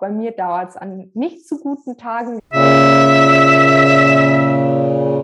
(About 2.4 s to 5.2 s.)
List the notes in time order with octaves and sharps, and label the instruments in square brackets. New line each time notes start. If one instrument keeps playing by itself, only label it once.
[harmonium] A#2 C#3 [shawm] E5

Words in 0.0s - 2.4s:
bei mir dauert es an nicht so guten Tagen